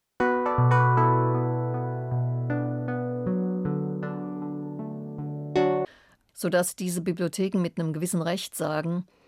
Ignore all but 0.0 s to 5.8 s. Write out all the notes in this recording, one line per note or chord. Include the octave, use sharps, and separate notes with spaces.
B3 F#4 B4
A4 D5
B2
F#4 B4
B3 E4 A4
B3
B3
B2
B3 D4
B3
F#3
D3
D3 D4
D3
A3
D3
F#3 D4 F#4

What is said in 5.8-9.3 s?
sodass diese Bibliotheken mit einem gewissen Recht sagen,